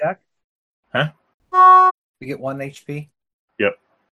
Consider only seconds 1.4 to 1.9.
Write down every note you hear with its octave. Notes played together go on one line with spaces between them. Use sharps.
F#4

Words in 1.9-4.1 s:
We get one HP.